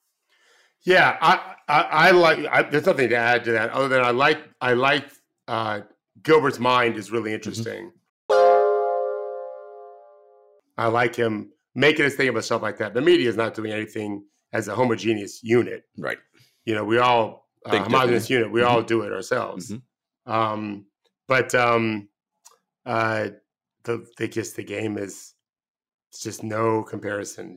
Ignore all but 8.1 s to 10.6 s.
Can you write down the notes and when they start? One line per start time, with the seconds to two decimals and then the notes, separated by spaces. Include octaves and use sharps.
8.30 G#4 C5 D5 F5